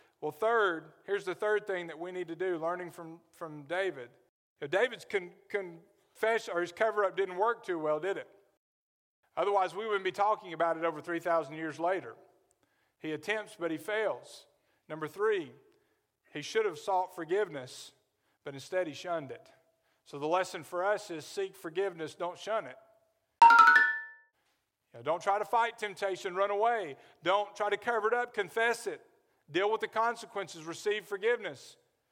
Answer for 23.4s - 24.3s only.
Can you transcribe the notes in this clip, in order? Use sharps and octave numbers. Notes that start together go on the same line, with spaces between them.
A#5
F6
E6
F#6
A6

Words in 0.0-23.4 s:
Well, third, here's the third thing that we need to do, learning from, from David. Know, David's con, confession or his cover up didn't work too well, did it? Otherwise, we wouldn't be talking about it over 3,000 years later. He attempts, but he fails. Number three, he should have sought forgiveness, but instead he shunned it. So the lesson for us is seek forgiveness, don't shun it.